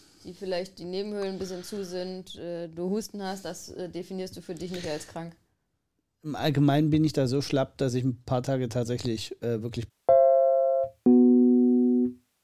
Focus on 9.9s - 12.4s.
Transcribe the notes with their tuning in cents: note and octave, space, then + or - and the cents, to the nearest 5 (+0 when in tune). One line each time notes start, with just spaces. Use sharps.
C5 +25 E5 +45
B3 +0 F#4 +0